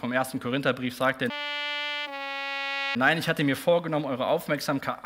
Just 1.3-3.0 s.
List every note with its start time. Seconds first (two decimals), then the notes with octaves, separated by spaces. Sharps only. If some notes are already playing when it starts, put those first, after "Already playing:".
Already playing: D4
2.08 C#4